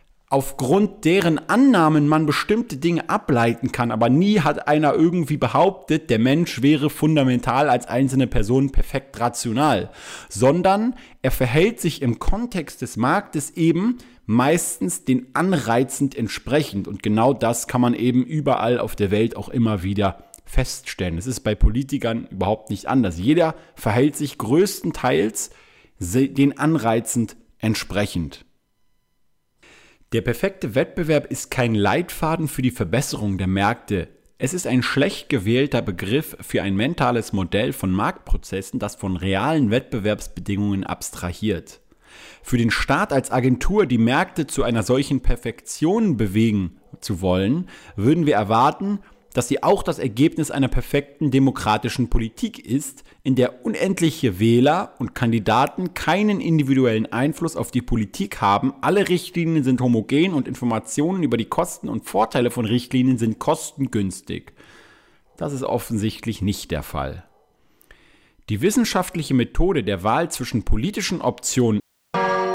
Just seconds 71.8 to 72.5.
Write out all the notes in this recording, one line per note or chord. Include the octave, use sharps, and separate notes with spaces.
F#3 A#3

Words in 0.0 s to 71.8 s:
aufgrund deren Annahmen man bestimmte Dinge ableiten kann, aber nie hat einer irgendwie behauptet, der Mensch wäre fundamental als einzelne Person perfekt rational, sondern er verhält sich im Kontext des Marktes eben meistens den Anreizen entsprechend und genau das kann man eben überall auf der Welt auch immer wieder feststellen. Es ist bei Politikern überhaupt nicht anders. Jeder verhält sich größtenteils den Anreizen entsprechend. Der perfekte Wettbewerb ist kein Leitfaden für die Verbesserung der Märkte. Es ist ein schlecht gewählter Begriff für ein mentales Modell von Marktprozessen, das von realen Wettbewerbsbedingungen abstrahiert. Für den Staat als Agentur die Märkte zu einer solchen Perfektion bewegen zu wollen, würden wir erwarten, dass sie auch das Ergebnis einer perfekten demokratischen Politik ist, in der unendliche Wähler und Kandidaten keinen individuellen Einfluss auf die Politik haben, alle Richtlinien sind homogen und Informationen über die Kosten und Vorteile von Richtlinien sind kostengünstig. Das ist offensichtlich nicht der Fall. Die wissenschaftliche Methode der Wahl zwischen politischen Optionen